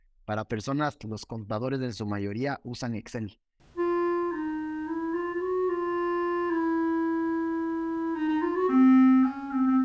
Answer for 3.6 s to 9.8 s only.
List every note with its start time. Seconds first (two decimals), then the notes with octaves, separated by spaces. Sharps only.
3.77 F4
4.32 D#4
4.86 E4
5.14 F4
5.34 F4
5.41 F#4
5.68 F4
6.50 E4
8.14 D#4
8.28 D#4
8.42 F4
8.55 F#4
8.69 C4
9.23 C#4
9.51 C4
9.66 C4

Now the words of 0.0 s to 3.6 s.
Para personas, los contadores en su mayoría usan Excel.